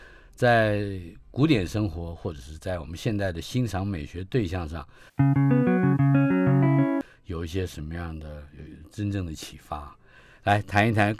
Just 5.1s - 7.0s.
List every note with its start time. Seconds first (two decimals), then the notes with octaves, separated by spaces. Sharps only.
5.19 C#3
5.36 C#3
5.51 B3
5.67 F#3
5.83 C#3
5.99 C#3
6.15 C#4
6.30 F#3
6.47 C#3
6.63 E4
6.78 C#4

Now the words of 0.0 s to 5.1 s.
在古典生活或者是在我们现在的欣赏美学对象上，